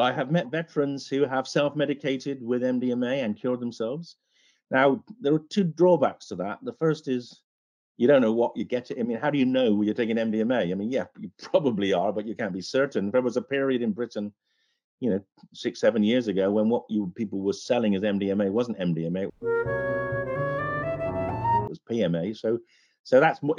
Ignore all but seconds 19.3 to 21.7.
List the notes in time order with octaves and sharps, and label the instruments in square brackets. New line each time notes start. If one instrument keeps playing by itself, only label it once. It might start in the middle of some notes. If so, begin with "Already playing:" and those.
[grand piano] B2 [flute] A#4
[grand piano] C2 [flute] C#5
[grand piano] B2
C2
[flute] C5
[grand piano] D3 [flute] C#5
[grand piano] G#1 [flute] D5
[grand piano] G#1 [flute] E5
[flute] E5
[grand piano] F#2
[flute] E5
[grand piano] A#1 [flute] A5
[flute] A#5
[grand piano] G#3